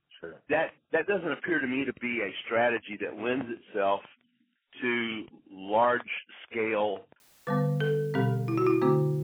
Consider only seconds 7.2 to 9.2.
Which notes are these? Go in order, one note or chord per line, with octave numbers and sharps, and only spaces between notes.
D3 G3 B3 B4
A4
B2 G3 C4 G4
E4
F#4
E4
D3 A3 C4 F#4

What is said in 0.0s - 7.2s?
Sure. that that doesn't appear to me to be a strategy that lends itself to large scale.